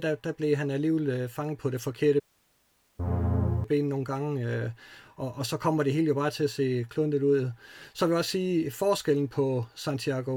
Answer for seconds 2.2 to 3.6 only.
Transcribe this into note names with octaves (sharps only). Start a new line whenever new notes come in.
F2 A#2 G#3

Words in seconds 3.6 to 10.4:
ben nogle gange, øh, og, og så kommer det hele jo bare til at se kluntet ud. Så vil jeg også sige, forskellen på Santiago